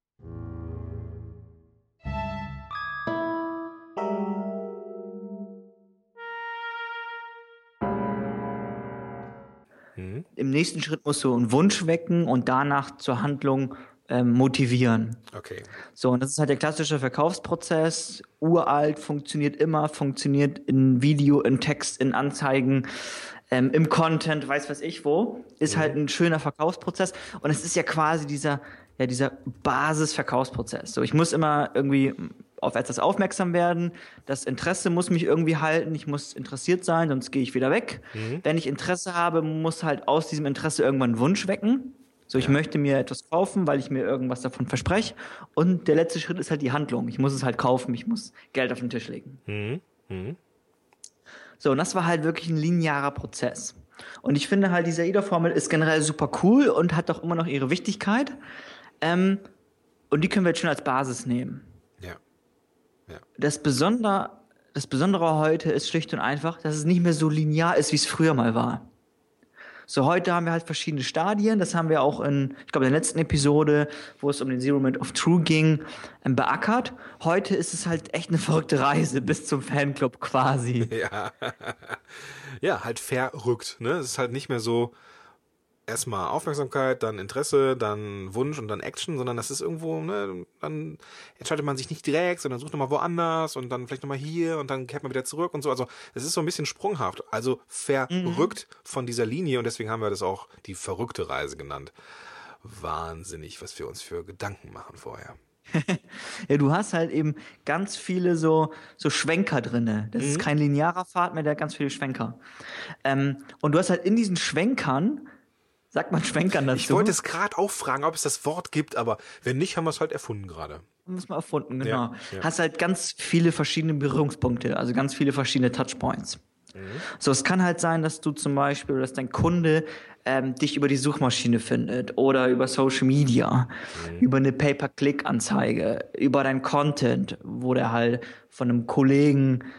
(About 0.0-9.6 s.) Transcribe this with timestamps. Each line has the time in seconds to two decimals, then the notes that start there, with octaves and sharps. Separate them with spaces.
0.22 A1 E2
2.05 C#2 G2 E5 A5
2.71 D6 D#6 G#6
3.07 E4
3.97 G3 G#3 F#4 G4 A#4 E5
6.18 A#4
7.81 E1 C#2 A2 C#3 G3 B5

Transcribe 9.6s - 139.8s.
Mhm. Im nächsten Schritt musst du einen Wunsch wecken und danach zur Handlung ähm, motivieren. Okay. So, und das ist halt der klassische Verkaufsprozess. Uralt, funktioniert immer, funktioniert in Video, in Text, in Anzeigen. Ähm, im Content, weiß was ich wo, ist halt ein schöner Verkaufsprozess. Und es ist ja quasi dieser, ja, dieser Basisverkaufsprozess. So, ich muss immer irgendwie auf etwas aufmerksam werden. Das Interesse muss mich irgendwie halten. Ich muss interessiert sein, sonst gehe ich wieder weg. Wenn ich Interesse habe, muss halt aus diesem Interesse irgendwann Wunsch wecken. So, ich möchte mir etwas kaufen, weil ich mir irgendwas davon verspreche. Und der letzte Schritt ist halt die Handlung. Ich muss es halt kaufen. Ich muss Geld auf den Tisch legen. So, und das war halt wirklich ein linearer Prozess. Und ich finde halt, diese AIDA-Formel ist generell super cool und hat doch immer noch ihre Wichtigkeit. Ähm, und die können wir jetzt schon als Basis nehmen. Ja. Ja. Das Besondere, das Besondere heute ist schlicht und einfach, dass es nicht mehr so linear ist, wie es früher mal war. So, heute haben wir halt verschiedene Stadien. Das haben wir auch in, ich glaube, in der letzten Episode, wo es um den Zero Moment of True ging, ähm, beackert. Heute ist es halt echt eine verrückte Reise bis zum Fanclub quasi. Ja. ja, halt verrückt, ne? Es ist halt nicht mehr so erstmal Aufmerksamkeit, dann Interesse, dann Wunsch und dann Action, sondern das ist irgendwo, ne, dann entscheidet man sich nicht direkt, sondern sucht nochmal woanders und dann vielleicht nochmal hier und dann kehrt man wieder zurück und so. Also es ist so ein bisschen sprunghaft, also verrückt von dieser Linie und deswegen haben wir das auch die verrückte Reise genannt. Wahnsinnig, was wir uns für Gedanken machen vorher. Ja, du hast halt eben ganz viele so, so Schwenker drinne. Das ist kein linearer Pfad mehr, der hat ganz viele Schwenker. Ähm, und du hast halt in diesen Schwenkern, sagt man Schwenkern dazu. Ich wollte es gerade auch fragen, ob es das Wort gibt, aber wenn nicht, haben wir es halt erfunden gerade. muss man erfunden, genau. Ja, ja. Hast halt ganz viele verschiedene Berührungspunkte, also ganz viele verschiedene Touchpoints. So, es kann halt sein, dass du zum Beispiel, dass dein Kunde ähm, dich über die Suchmaschine findet oder über Social Media, über eine Pay-per-Click-Anzeige, über dein Content, wo der halt von einem Kollegen